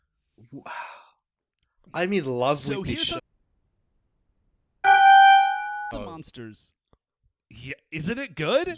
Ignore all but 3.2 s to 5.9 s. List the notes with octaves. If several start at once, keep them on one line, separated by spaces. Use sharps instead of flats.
G5 G#5 F#6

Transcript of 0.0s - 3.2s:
Wow. I mean, in love So here's show.